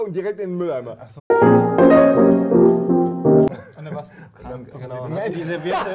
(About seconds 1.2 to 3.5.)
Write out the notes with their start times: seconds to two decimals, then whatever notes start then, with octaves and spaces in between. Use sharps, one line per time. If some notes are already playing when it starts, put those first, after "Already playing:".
1.30 A#4
1.41 A#2 F3 C4 G#4
1.78 F3 A#3 C#4 C5
1.90 D#5
1.96 C#5
2.14 C3 F#3 A#3 C#4
2.51 C3 F3 A#3
2.88 F3 C4
3.25 C3 D#3 A#3 C#4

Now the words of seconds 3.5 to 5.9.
Und dann warst du krank. Genau. Du die Serviette,